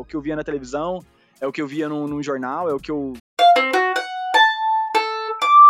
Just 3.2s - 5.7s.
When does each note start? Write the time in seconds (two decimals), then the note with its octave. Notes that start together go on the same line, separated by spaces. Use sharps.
3.39 F5
3.56 C4
3.73 F#4
3.96 F#5
4.34 A5
4.95 A4
5.42 D6